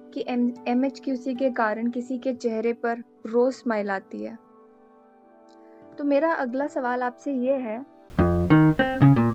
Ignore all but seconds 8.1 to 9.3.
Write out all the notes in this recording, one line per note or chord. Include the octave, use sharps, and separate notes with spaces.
F2
D#3
C4
C#3
A#2